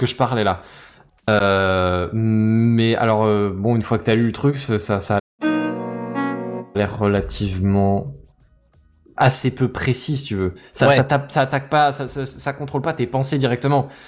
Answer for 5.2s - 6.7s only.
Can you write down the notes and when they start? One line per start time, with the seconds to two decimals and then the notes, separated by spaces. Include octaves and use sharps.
5.41 B2 F#3 A#3 D#4
6.15 C#4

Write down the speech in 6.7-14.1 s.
l'air relativement assez peu précis, si tu veux. Ça, Ouais. ça, tape, ça attaque pas, ça, ça, ça contrôle pas tes pensées directement.